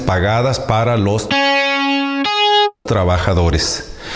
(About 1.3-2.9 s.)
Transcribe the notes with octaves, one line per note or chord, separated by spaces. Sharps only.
C#4
G#4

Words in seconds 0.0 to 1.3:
pagadas para los